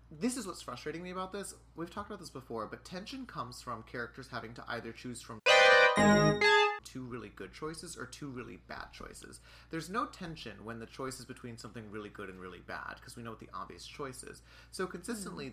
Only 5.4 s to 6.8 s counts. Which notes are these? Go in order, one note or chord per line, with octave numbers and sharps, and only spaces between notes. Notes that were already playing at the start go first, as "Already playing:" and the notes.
B4 C5 D5 D#5 G5
G#1 G#3 A#6
G#4 A5